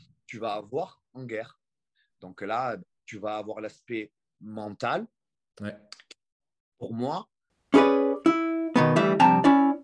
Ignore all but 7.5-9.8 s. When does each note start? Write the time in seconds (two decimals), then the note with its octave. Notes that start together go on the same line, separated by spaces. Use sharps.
7.74 C#4 E4 G#4 A4 B4 D5
8.26 E4
8.76 B2 D#3 B3
8.96 D2 E3 G3 E5
9.20 G2 C3 F3 G5 A5 A#5
9.44 C#4 E4 D5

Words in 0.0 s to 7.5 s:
tu vas avoir en guerre. Donc là, tu vas avoir l'aspect mental. Pour moi,